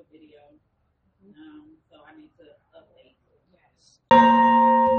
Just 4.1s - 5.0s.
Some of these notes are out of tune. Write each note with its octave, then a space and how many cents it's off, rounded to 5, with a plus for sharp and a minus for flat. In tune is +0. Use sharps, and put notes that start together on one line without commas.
A#3 +0 C5 +0 A#5 +0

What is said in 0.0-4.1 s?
a video. Um, so I need to update Yes.